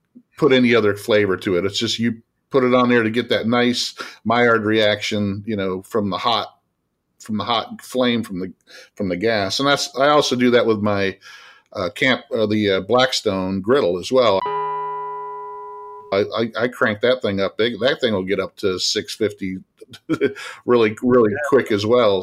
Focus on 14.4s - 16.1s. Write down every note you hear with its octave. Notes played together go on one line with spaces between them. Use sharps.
G#4 B5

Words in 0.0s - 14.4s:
put any other flavor to it. It's just you put it on there to get that nice Maillard reaction, you know, from the hot from the hot flame from the from the gas. And that's I also do that with my uh, camp uh, the uh, Blackstone griddle as well.